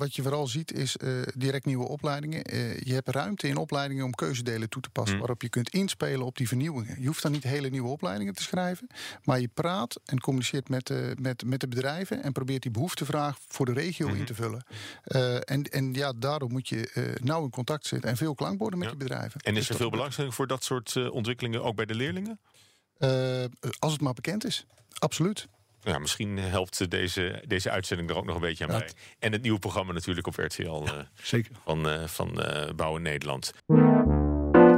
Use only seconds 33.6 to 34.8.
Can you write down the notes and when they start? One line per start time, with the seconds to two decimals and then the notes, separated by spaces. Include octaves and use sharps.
33.69 D#3 A3 B3
34.05 D2
34.54 F3 B3 D4